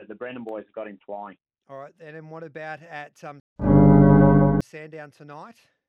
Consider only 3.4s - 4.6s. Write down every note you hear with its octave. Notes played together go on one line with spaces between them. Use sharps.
G1 C#3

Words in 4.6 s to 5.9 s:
Sandown tonight?